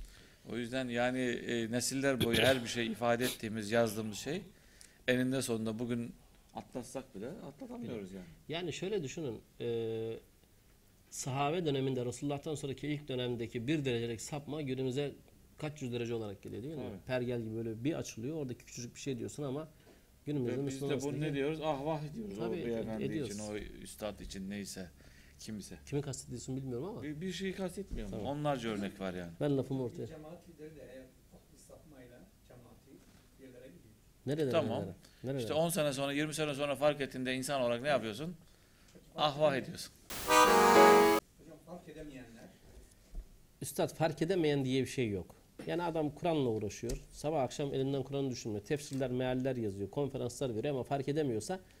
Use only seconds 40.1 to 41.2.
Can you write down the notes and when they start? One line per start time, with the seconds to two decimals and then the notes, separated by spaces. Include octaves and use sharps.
40.29 D#4 G4 B4
40.46 F#3 G#3 A#3
40.75 E4 G#4 C#5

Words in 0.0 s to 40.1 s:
O yüzden yani e, nesiller boyu her bir şey ifade ettiğimiz, yazdığımız şey eninde sonunda bugün atlatsak bile atlatamıyoruz yani. Yani şöyle düşünün. E, sahabe döneminde Resulullah'tan sonraki ilk dönemdeki bir derecelik sapma günümüze kaç yüz derece olarak geliyor değil mi? Evet. Pergel gibi böyle bir açılıyor. Oradaki küçücük bir şey diyorsun ama günümüzde Ve biz Müslüman de bunu ne diyoruz? Ahvah diyoruz. Tabii, o beyefendi ediyoruz. için, o üstad için neyse, kimse. Kimi kastediyorsun bilmiyorum ama Bir, bir şeyi kastetmiyorum. Tamam. Onlarca örnek var yani. ben lafımı ortaya. Cemaat lideri de eğer bir sapmayla cemaati yerlere gidiyor. Nerelere? Tamam. nerelere? Nerelere? İşte 10 sene sonra, 20 sene sonra fark ettiğinde insan olarak ne yapıyorsun? Ahvah ediyorsun.